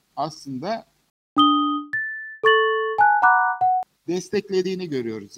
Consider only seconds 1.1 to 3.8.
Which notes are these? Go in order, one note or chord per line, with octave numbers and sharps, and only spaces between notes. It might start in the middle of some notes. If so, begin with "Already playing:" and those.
D4 D#6 G7
A6
A4 C#6 A6 F#7
G#5 A5 F#6
F#5 A#5 B5 D6 F#6
F#5